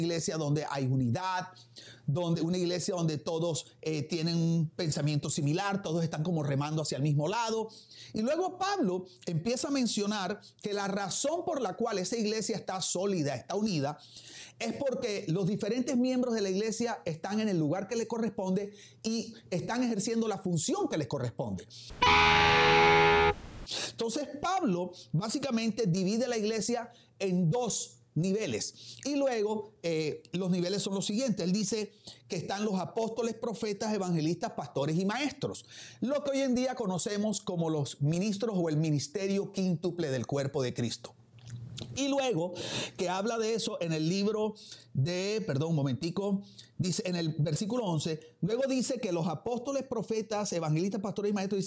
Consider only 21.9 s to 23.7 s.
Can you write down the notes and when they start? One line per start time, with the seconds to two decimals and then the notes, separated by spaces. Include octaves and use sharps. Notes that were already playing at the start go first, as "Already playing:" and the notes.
22.03 G#4 B4